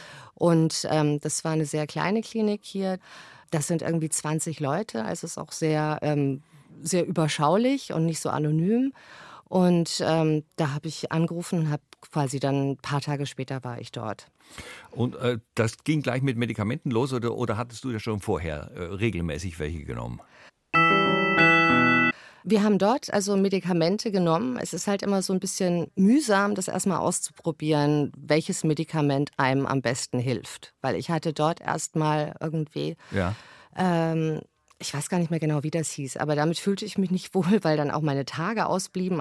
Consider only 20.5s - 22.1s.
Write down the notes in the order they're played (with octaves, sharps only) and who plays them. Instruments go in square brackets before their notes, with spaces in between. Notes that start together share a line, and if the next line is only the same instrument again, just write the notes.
[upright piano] E3 [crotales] E6 B6 E7
[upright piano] G3
F#3
[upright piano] E3 [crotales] F#6 B6 E7
[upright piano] B2